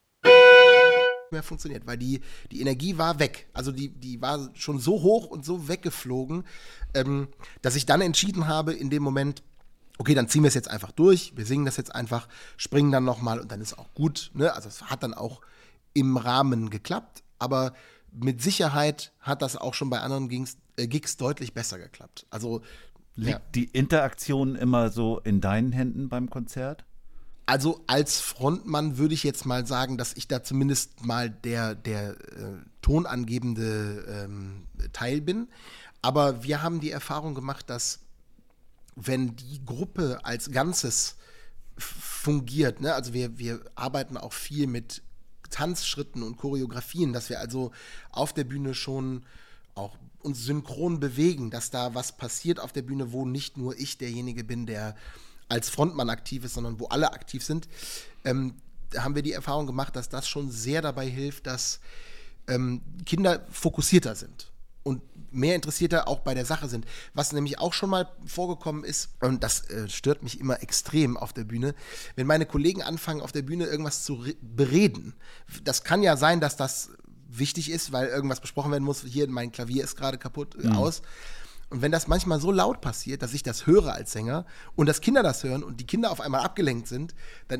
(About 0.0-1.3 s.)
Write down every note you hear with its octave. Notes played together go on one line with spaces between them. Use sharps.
B4 F#5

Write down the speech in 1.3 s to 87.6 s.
mehr funktioniert, weil die, die Energie war weg. Also die, die war schon so hoch und so weggeflogen, ähm, dass ich dann entschieden habe, in dem Moment, okay, dann ziehen wir es jetzt einfach durch, wir singen das jetzt einfach, springen dann nochmal und dann ist auch gut. Ne? Also es hat dann auch im Rahmen geklappt, aber mit Sicherheit hat das auch schon bei anderen Gigs, äh, Gigs deutlich besser geklappt. Also liegt ja. die Interaktion immer so in deinen Händen beim Konzert? Also als Frontmann würde ich jetzt mal sagen, dass ich da zumindest mal der, der äh, tonangebende ähm, Teil bin. Aber wir haben die Erfahrung gemacht, dass wenn die Gruppe als Ganzes fungiert, ne? also wir, wir arbeiten auch viel mit Tanzschritten und Choreografien, dass wir also auf der Bühne schon auch uns synchron bewegen, dass da was passiert auf der Bühne, wo nicht nur ich derjenige bin, der als Frontmann aktiv ist, sondern wo alle aktiv sind. Ähm, haben wir die Erfahrung gemacht, dass das schon sehr dabei hilft, dass ähm, Kinder fokussierter sind und mehr Interessierter auch bei der Sache sind. Was nämlich auch schon mal vorgekommen ist, und das äh, stört mich immer extrem auf der Bühne, wenn meine Kollegen anfangen, auf der Bühne irgendwas zu bereden. Das kann ja sein, dass das wichtig ist, weil irgendwas besprochen werden muss. Hier, mein Klavier ist gerade kaputt äh, mhm. aus. Und wenn das manchmal so laut passiert, dass ich das höre als Sänger und dass Kinder das hören und die Kinder auf einmal abgelenkt sind, dann